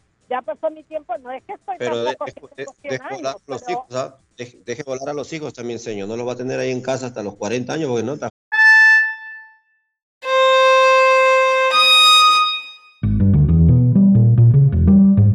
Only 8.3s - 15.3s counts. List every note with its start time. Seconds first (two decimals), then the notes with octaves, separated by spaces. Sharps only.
8.53 A5
10.25 C5
11.72 D#6
13.03 G#1
13.20 G2
13.33 D2
13.49 E2
13.68 B2
13.95 G3
14.15 A#2
14.38 A#2
14.54 C#3
14.72 E1
14.87 G3
15.17 G#2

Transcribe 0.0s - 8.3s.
Ya pasó mi tiempo, no es que estoy Pero de- tampoco de- tengo 100 deje volar pero- hijos, ¿ah? Deje, deje volar a los hijos también, señor. No los va a tener ahí en casa hasta los 40 años porque no está